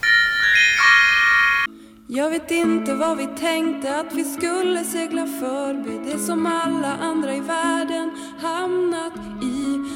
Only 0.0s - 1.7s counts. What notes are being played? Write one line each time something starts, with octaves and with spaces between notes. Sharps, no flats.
F6 A6 A#6 D7
F6 F#6 G#6
C7 D#7 G7
C#6 D6 F6 A#6 C#7 D7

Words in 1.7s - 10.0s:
Jag vet inte vad vi tänkte att vi skulle segla förbi Det som alla andra i världen hamnat i